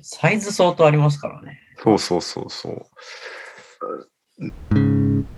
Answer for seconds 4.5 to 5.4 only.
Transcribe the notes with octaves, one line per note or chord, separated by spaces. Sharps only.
G#2 C#3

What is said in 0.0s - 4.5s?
サイズ相当ありますからね。そうそうそうそう。